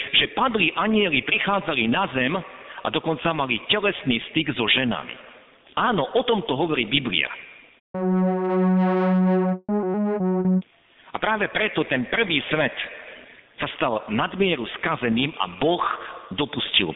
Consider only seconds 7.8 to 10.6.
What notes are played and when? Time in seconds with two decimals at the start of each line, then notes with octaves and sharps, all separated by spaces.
7.94 F#3
9.69 G#3
9.83 F#3
9.94 G#3
10.20 F#3
10.45 F#3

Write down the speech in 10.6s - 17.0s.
A práve preto ten prvý svet sa stal nadmieru skazeným a Boh dopustil